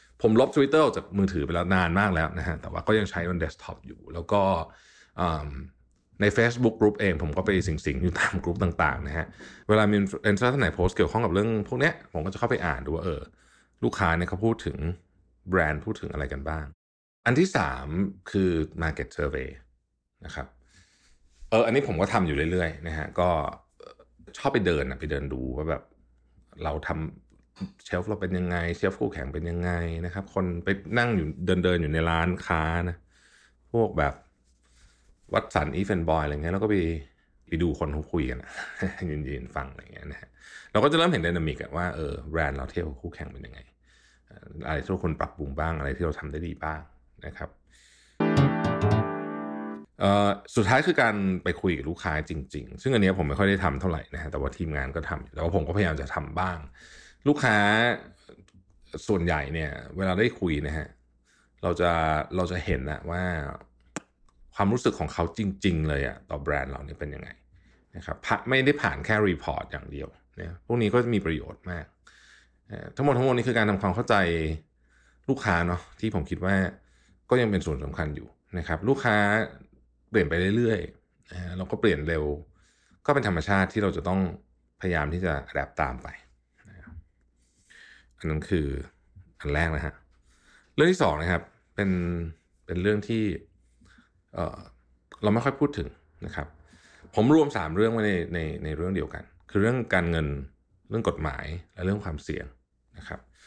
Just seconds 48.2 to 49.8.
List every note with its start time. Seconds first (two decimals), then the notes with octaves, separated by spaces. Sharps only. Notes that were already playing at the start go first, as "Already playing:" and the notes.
Already playing: E3 A3 D4 G4
48.37 C#3
48.64 A#2
48.81 G#2
48.91 A2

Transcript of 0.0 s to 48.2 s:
ผมลบ Twitter ออกจากมือถือไปแล้วนานมากแล้วนะฮะแต่ว่าก็ยังใช้บนเดสก์ท็อปอยู่ แล้วก็ ใน Facebook กลุ่มเองผมก็ไปสิงๆอยู่ตามกลุ่มต่างๆนะฮะ เวลามีเอนเซอร์ท่านไหนโพสเกี่ยวข้องกับเรื่องพวกเนี้ยผมก็จะเข้าไปอ่านดูว่าเออลูกค้าเนี่ยเขาพูดถึงแบรนด์พูดถึงอะไรกันบ้างอันที่สามคือ Market Survey นะครับเอออันนี้ผมก็ทำอยู่เรื่อยๆนะฮะก็ชอบไปเดินนะไปเดินดูว่าแบบเราทำเชลฟ์เราเป็นยังไง เชลฟ์คู่แข่งเป็นยังไงนะครับ คนไปนั่งอยู่เดินเดินอยู่ในร้านค้านะพวกแบบวัดสันอีเฟนบอยอะไรเงี้ยแล้วก็ไปไปดูคนเขาคุยกันยืนยืนฟังอะไรเงี้ยนะฮะเราก็จะเริ่มเห็นดินามิกว่าเออแบรนด์เราเทียบกับคู่แข่งเป็นยังไงอะไรที่เราควรปรับปรุงบ้างอะไรที่เราทำได้ดีบ้างนะครับ